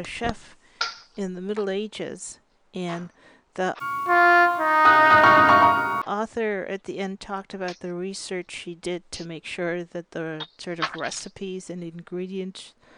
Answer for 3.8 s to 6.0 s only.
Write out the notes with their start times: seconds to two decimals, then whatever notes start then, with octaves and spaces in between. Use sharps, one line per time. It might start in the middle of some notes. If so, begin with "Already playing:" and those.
Already playing: C#6 F6
4.09 F4
4.59 D#4
4.85 D#6 F#6
5.10 D#6 F#6
5.23 C#6 F6
5.36 D#6 F#6
5.49 C#6 F6
5.62 A#5 C#6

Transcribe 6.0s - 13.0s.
author at the end talked about the research she did to make sure that the sort of recipes and ingredients